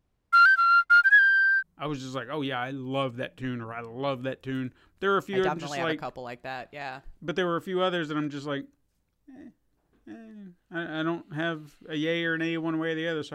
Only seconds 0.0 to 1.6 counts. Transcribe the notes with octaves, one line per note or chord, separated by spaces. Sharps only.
F6
G6
F6
F6
G6
G#6
G6